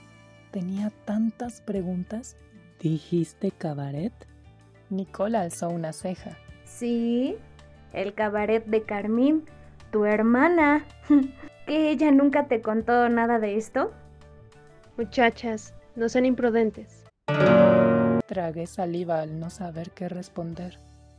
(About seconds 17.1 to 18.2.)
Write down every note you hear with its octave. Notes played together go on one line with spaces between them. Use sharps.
D3
D#3
F#2
A#2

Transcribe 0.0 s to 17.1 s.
Tenía tantas preguntas. ¿Dijiste cabaret? Nicole alzó una ceja. Sí, el cabaret de Carmín, tu hermana. ¿Que ella nunca te contó nada de esto? muchachas, no sean imprudentes.